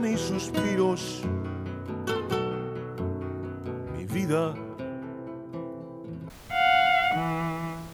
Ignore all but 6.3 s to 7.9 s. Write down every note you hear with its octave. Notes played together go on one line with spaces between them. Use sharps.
F5 F#5
E3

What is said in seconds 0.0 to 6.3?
mis suspiros. Mi vida,